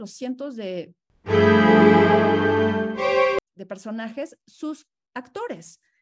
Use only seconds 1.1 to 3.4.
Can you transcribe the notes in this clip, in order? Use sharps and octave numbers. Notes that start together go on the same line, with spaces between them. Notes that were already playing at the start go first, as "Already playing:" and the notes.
G2 F3 A3 E4 G#4 G6
G4 C5 C#5 D7